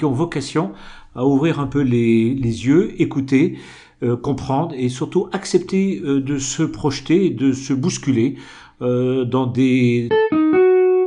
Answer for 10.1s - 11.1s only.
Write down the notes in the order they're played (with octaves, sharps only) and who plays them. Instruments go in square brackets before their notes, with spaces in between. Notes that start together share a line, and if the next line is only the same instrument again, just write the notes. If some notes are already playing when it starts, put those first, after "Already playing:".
[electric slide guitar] A4
D#4
F#4